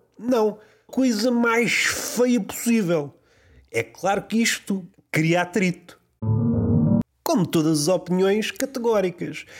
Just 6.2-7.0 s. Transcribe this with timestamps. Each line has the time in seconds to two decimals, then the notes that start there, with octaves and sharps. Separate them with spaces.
6.22 D2 A2
6.37 C2 A#3
6.52 F2 G#2 E3 A#3
6.72 A#1 D3 D#3 A#3
6.85 A1 D2 G3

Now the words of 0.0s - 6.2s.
Não coisa mais feia possível. É claro que isto cria atrito.